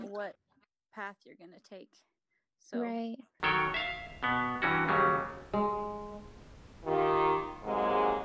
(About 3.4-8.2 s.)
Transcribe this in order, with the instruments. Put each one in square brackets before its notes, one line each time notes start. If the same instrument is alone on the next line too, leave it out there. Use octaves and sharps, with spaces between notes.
[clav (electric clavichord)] D#3 F#3 A4 C#5 G5
E5 F5
B2 B3
G2 E3 C#4 F#4
D#2 C#3 F#3 G3
[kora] G#3
[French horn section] D#3 F4 G4
G#2 C3 F#3 G#3 A#3 G#4